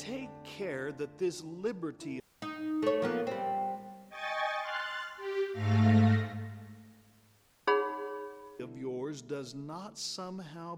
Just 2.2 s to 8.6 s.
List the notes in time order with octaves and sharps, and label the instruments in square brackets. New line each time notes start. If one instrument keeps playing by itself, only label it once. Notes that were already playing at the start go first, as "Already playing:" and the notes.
[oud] D#4
A3 C#5
F3 A#3 B3
G3 C4
[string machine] D#5 G5 G#5 C#6 A6
C6 F6 F#6 A6
G4
G#2 A3 F5 A#6
[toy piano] D#4 G#4 C#5 F#5 B5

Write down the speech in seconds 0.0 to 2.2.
take care that this liberty